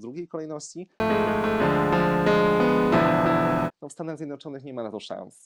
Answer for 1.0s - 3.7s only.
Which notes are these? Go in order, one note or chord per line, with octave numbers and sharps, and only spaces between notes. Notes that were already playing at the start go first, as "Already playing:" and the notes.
Already playing: G#1 G#2 F3 A3 F4
G#3
G#3
A3
D2 D3 F3 G#3
F3
G#3
B3
E1 E2 D3 F3 E4
E4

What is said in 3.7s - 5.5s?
No w Stanach Zjednoczonych nie ma na to szans.